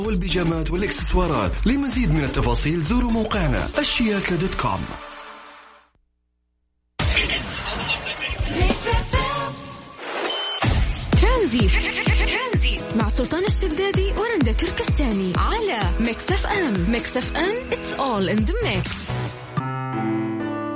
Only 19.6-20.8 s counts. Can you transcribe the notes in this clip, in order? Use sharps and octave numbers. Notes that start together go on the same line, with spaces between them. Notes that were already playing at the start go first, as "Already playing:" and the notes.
Already playing: C3
A2
D4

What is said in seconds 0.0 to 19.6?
والبيجامات والإكسسوارات. لمزيد من التفاصيل زوروا موقعنا الشياكة dot com. ترانزيت مع سلطان الشدادي ورندا تركستاني على ميكس اف ام ميكس اف ام it's all in the mix